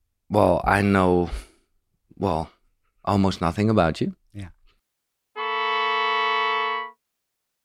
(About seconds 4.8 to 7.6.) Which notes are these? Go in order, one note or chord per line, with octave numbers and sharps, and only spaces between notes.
A#3 A4 B5 C#6